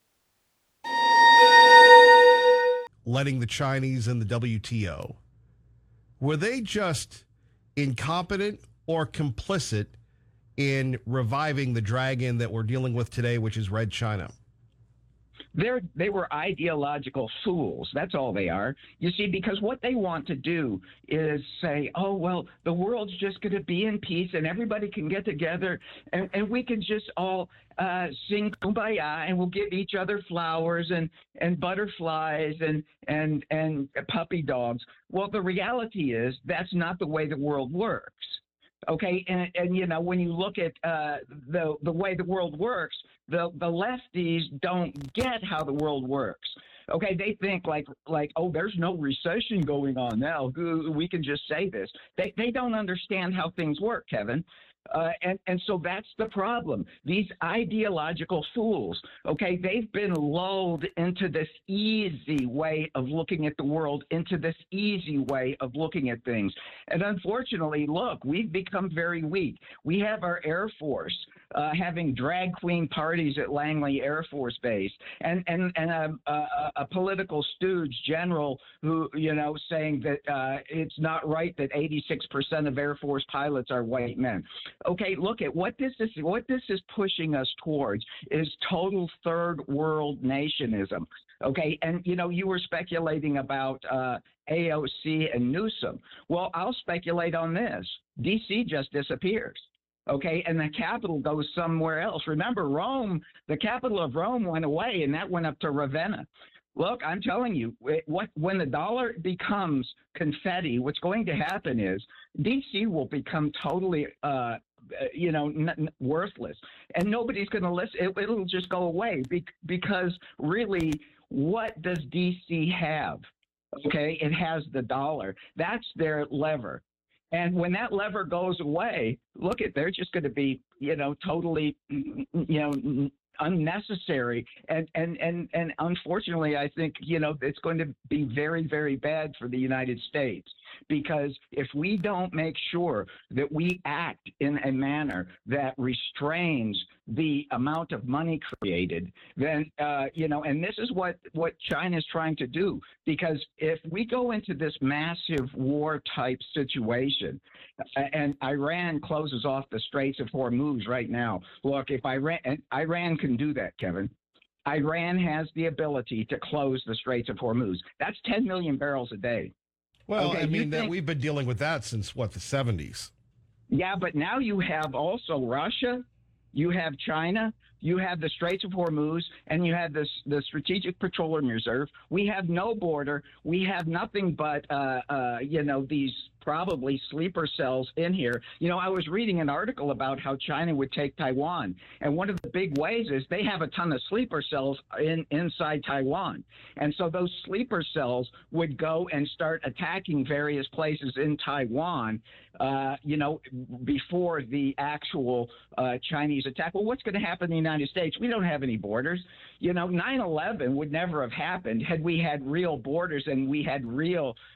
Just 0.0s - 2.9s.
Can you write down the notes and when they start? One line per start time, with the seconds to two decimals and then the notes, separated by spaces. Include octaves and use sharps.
0.91 A#5
1.38 B4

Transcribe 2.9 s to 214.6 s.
letting the Chinese in the WTO. Were they just incompetent or complicit in reviving the dragon that we're dealing with today, which is Red China? They're, they were ideological fools. That's all they are. You see, because what they want to do is say, oh, well, the world's just going to be in peace and everybody can get together and, and we can just all uh, sing kumbaya and we'll give each other flowers and, and butterflies and, and, and puppy dogs. Well, the reality is that's not the way the world works. Okay, and, and you know when you look at uh, the the way the world works, the the lefties don't get how the world works. Okay, they think like like oh, there's no recession going on now. We can just say this. They they don't understand how things work, Kevin. Uh, and and so that's the problem. These ideological fools, okay, they've been lulled into this easy way of looking at the world, into this easy way of looking at things. And unfortunately, look, we've become very weak. We have our Air Force uh, having drag queen parties at Langley Air Force Base, and and and a, a, a political stooge general who you know saying that uh, it's not right that 86% of Air Force pilots are white men. Okay, look at what this is. What this is pushing us towards is total third world nationism. Okay, and you know you were speculating about uh, AOC and Newsom. Well, I'll speculate on this. DC just disappears. Okay, and the capital goes somewhere else. Remember, Rome, the capital of Rome went away, and that went up to Ravenna. Look, I'm telling you, what when the dollar becomes confetti, what's going to happen is DC will become totally, uh, Uh, you know, n- worthless, and nobody's going to listen. It, it'll just go away be- because really, what does DC have? Okay, it has the dollar. That's their lever. And when that lever goes away, look at they're just going to be, you know, totally, mm, mm, mm, you know, unnecessary. And and and and unfortunately, I think you know it's going to be very very bad for the United States because if we don't make sure that we act in a manner that restrains the amount of money created, then uh, you know, and this is what what China is trying to do. Because if we go into this massive war type situation, and Iran closes off the Straits of Hormuz right now, look, if Iran Iran can do that, Kevin. Iran has the ability to close the Straits of Hormuz. That's 10 million barrels a day. Well, Okay, I mean that we've been dealing with that since what the seventies. Yeah, but now you have also Russia, you have China, you have the Straits of Hormuz, and you have this the Strategic Petroleum Reserve. We have no border. We have nothing but uh, uh, you know these probably sleeper cells in here. You know, I was reading an article about how China would take Taiwan, and one of the big ways is they have a ton of sleeper cells in inside Taiwan, and so those sleeper cells would go and start attacking various places in Taiwan. Uh, you know, before the actual uh, Chinese attack. Well, what's going to happen in the United States? We don't have any borders. You know, 9/11 would never have happened had we had real borders and we had real